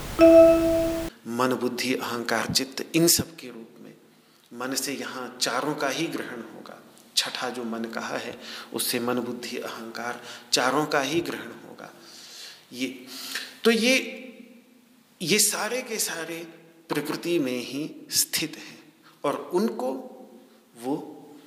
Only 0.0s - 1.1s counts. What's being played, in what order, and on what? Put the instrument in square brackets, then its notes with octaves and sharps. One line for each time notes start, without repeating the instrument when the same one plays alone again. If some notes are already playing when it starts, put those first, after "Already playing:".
[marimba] E4 E5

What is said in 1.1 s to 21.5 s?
मन, बुद्धि, अहंकार, चित्त, इन सब के रूप में, मन से यहाँ चारों का ही ग्रहण होगा। छठा जो मन कहा है, उससे मन, बुद्धि, अहंकार चारों का ही ग्रहण होगा। ये तो ये ये सारे के सारे प्रकृति में ही स्थित हैं और उनको वो